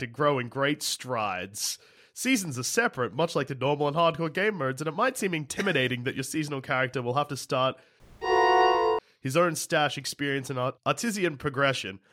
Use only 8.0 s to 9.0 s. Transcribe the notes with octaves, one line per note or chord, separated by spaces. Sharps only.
F4 F#4 A4 B4 A#5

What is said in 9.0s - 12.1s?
his own stash experience and art- artisan progression.